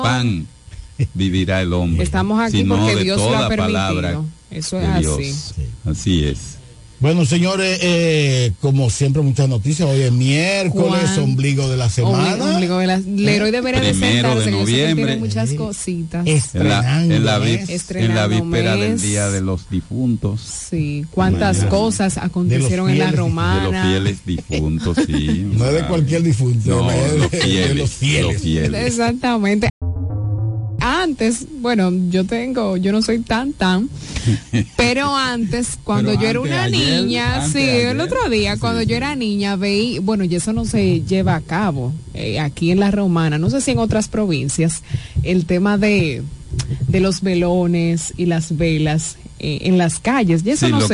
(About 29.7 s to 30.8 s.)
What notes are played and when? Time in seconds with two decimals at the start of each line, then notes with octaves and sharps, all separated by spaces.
29.82 F2
29.96 F#2
30.10 G#2
30.24 G#2
30.38 A2